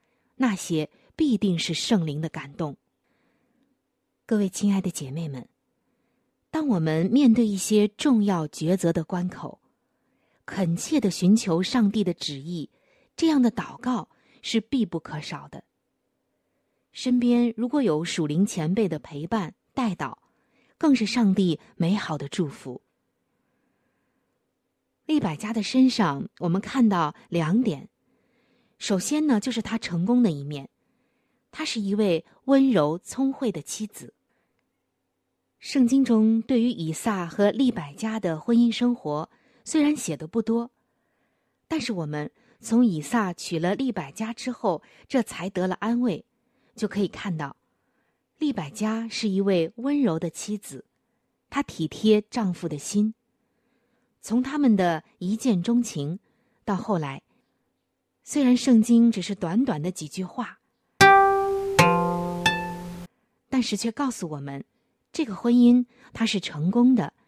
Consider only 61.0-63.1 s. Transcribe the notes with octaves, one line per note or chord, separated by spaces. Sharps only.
G4
F3
A5